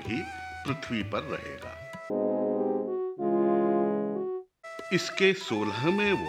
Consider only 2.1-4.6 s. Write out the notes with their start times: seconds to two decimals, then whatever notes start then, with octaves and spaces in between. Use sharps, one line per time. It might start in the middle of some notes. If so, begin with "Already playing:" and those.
Already playing: B2 G#3 C4 D#4
2.24 G#4
2.56 G4
2.87 F#4
3.20 C#3 E3 G#3 F4
4.15 F#4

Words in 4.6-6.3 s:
इसके सोलहवें